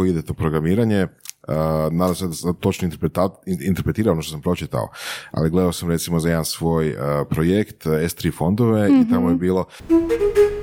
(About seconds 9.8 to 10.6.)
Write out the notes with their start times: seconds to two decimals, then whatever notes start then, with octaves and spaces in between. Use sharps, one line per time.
9.89 E4
10.10 A#4
10.20 G#4
10.36 G#4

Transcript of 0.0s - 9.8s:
ide to programiranje. Uh, nadam se da sam točno interpretirao ono što sam pročitao, ali gledao sam recimo za jedan svoj eh, projekt eh, S3 fondove i tamo je bilo